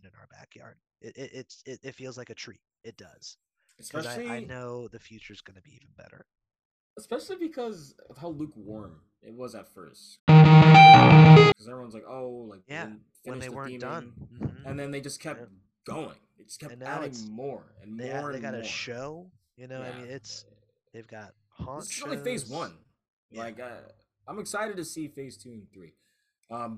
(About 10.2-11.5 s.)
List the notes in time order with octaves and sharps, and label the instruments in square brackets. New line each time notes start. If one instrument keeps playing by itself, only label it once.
[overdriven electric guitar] D#3
D#3
D#3
G5
B1
D#3
D#3
G#4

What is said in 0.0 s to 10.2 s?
in our backyard. It it it's, it, it feels like a treat. It does especially I, I know the future is going to be even better. Especially because of how lukewarm it was at first.